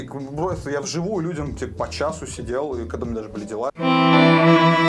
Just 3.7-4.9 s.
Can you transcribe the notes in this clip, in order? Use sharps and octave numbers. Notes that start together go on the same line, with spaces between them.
E3 C4
D4
E4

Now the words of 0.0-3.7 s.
И просто я вживую людям типа, по часу сидел, и когда меня даже были дела,